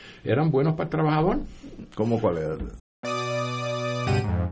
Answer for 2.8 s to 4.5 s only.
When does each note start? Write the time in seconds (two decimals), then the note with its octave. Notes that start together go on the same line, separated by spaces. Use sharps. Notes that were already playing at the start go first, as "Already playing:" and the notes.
3.03 B2 D5 D6 D#6
4.07 C#2 G2 B2 G4 F#5 D#7
4.24 F2 G#2